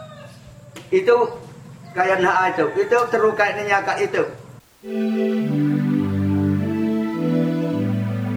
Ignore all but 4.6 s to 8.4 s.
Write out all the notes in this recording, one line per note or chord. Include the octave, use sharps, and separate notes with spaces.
A3 G4 B4 E5
D3 G3 B3 D4
G2 D3 G3 D4
A3 E4 A4 E5
E3 B3 D4 B4 E5
A2 G3 B3